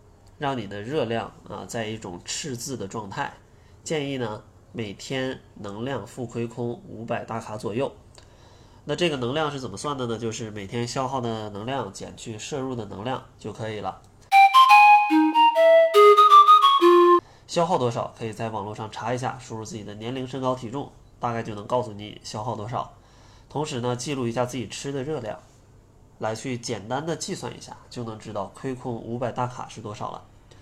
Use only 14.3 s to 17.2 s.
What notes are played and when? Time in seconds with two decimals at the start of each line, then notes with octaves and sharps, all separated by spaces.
14.32 G5
14.54 C6
14.69 G#5
15.10 D#4
15.34 A#5
15.55 E5
15.94 G#4
16.17 D#6
16.30 D6
16.47 D#6
16.62 C#6
16.81 F4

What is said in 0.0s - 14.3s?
让你的热量啊在一种赤字的状态。建议呢，每天能量负亏空五百大卡左右。那这个能量是怎么算的呢？就是每天消耗的能量减去摄入的能量就可以了。